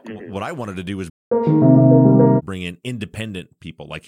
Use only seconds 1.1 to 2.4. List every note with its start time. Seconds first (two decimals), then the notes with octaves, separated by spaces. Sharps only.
1.31 A#3
1.47 D#3
1.62 C3
1.75 C3
1.91 A#3
2.05 G3
2.19 A#3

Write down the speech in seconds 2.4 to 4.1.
bring in independent people like